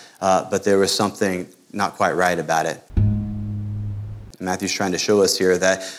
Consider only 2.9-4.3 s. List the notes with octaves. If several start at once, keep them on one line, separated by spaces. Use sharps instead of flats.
G#2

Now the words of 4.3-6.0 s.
Matthew's trying to show us here that